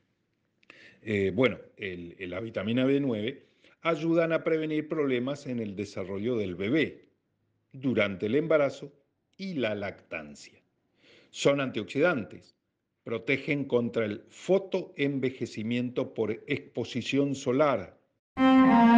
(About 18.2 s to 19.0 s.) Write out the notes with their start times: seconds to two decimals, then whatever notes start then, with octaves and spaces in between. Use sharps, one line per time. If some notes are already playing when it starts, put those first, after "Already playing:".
18.38 C4
18.67 A#3